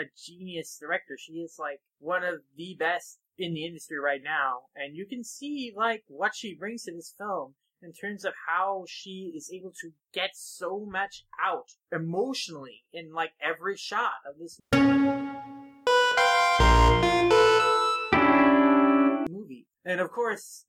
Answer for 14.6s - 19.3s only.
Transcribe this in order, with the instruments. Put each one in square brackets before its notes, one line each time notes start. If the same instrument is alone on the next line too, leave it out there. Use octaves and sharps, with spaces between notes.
[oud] C#4
[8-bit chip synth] B4
F5 G5 C6
A#1 A#4 C6
F4
A4 B4
E6
[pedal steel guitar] C#4 D4 E4 G4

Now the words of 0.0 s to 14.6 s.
a genius director. She is like one of the best in the industry right now. And you can see like what she brings to this film in terms of how she is able to get so much out emotionally in like every shot of this